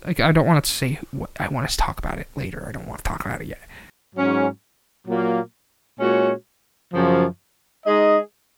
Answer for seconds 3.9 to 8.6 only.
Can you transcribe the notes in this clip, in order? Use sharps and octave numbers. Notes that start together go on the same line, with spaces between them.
G#2 F#3 C#4
A#2 F#3 A#3
A#2 G#3 C#4 F#4 C#5
F#2 C#3 F3
G#3 D#4 G#4 D#5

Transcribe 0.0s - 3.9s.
I I don't want to say. What, I want to talk about it later. I don't want to talk about it yet,